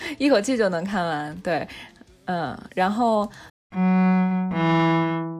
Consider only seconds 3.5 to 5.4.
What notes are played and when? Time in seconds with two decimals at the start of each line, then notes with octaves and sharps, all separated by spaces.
3.74 F#3
4.53 E3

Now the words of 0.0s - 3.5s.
一口气就能看完。对，嗯，然后，